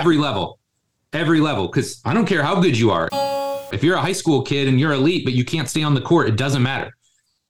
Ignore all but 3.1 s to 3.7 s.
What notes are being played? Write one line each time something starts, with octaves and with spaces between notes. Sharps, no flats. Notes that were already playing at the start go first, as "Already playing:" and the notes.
C#4